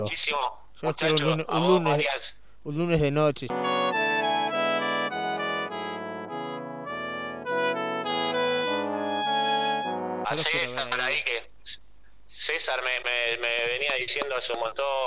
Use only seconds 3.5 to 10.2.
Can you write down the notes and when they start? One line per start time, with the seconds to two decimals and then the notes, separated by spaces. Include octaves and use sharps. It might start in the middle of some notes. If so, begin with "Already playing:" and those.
Already playing: C#3 F#3 B3 D4
3.62 C#5
3.91 E2 D3 A3 E4 A5
4.21 G#5
4.50 D3 G#3 B3 E4 E5
4.80 D5
5.09 F#2 E3 G#3 B3 F#5
5.39 D5
5.68 G#2 F#3 A3 E4 G#4
6.28 C#3 E3 B3 E4 G#4
6.86 E2 B2 A3 C#4 D5
7.45 C#3 F#3 B3 E4 B4
7.74 A4
8.04 A2 E3 B3 E4 G#4
8.33 B4
8.64 G#2 G#3 D4
8.92 G#5
9.22 D3 A3 C#4
9.81 G#2 F#3 B3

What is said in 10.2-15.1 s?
Yo los quiero ver ahí. que César me, me, me venía diciendo hace un montón